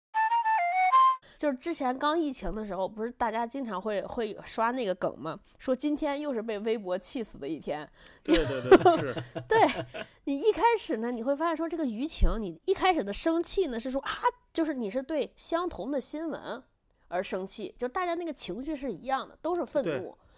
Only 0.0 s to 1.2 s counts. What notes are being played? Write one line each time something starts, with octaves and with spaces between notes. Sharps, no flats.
A5
A#5
A5
F5
F#5
C6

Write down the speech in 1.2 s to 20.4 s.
就是之前刚疫情的时候，不是大家经常会会刷那个梗吗？说今天又是被微博气死的一天。对对对，是，对你一开始呢，你会发现说这个舆情，你一开始的生气呢是说啊，就是你是对相同的新闻而生气，就大家那个情绪是一样的，都是愤怒，